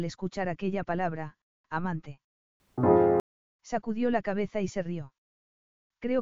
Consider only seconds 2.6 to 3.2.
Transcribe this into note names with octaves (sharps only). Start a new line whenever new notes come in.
B2
F2 G#2 F3 G#3 C4 F4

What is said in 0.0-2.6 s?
escuchar aquella palabra, amante.